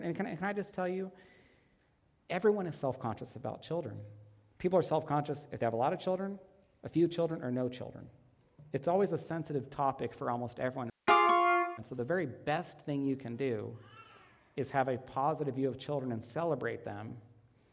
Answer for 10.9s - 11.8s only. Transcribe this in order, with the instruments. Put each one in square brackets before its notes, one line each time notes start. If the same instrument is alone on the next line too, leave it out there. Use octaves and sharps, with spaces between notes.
[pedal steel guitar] F4 [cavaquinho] G#4 F5 D6
[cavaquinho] C#6